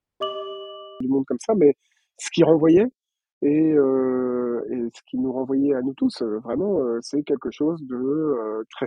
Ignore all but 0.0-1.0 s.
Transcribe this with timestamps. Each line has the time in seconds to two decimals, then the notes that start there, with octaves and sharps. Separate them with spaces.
0.20 G4 D#5 D6 F#7